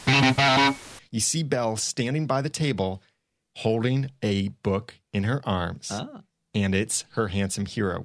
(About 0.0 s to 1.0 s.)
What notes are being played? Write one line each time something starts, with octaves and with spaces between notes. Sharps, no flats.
C3
C#3
C3
C#3
C3
C#3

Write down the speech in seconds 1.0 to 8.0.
You see Belle standing by the table holding a book in her arms. Ah. And it's her handsome hero.